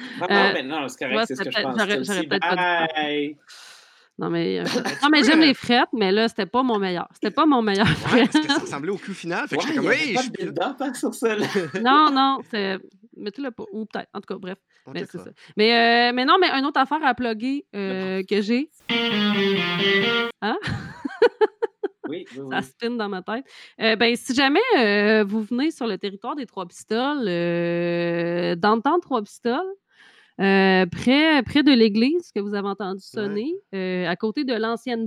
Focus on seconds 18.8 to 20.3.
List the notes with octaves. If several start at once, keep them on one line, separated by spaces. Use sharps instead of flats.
A#3
G#3
G3
F3
G3
A#3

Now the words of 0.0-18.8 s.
Non, non, euh, mais non, c'est correct, c'est ce que je pense. J'aurais peut-être pas non, mais, euh, non, mais j'aime les frettes, mais là, c'était pas mon meilleur. C'était pas mon meilleur ouais, parce que ça ressemblait au cul final. Fait que j'étais comme, oui, je pas sur ça, Non, non, c'est. Mettez-le pas. Ou peut-être. En tout cas, bref. mais c'est ça. Mais, euh, mais non, mais une autre affaire à plugger euh, que j'ai.